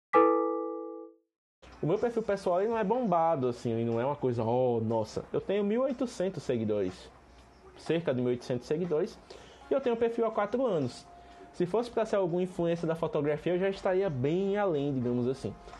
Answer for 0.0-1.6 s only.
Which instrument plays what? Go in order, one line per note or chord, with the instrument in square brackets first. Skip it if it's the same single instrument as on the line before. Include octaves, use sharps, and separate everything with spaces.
[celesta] E4 A4 B4 G#5 D6 B6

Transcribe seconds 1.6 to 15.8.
o meu perfil pessoal ele não é bombado assim, ele não é uma coisa, oh, nossa. Eu tenho 1800 seguidores, cerca de 1800 seguidores, e eu tenho um perfil há 4 anos. Se fosse para ser alguma influência da fotografia, eu já estaria bem além, digamos assim.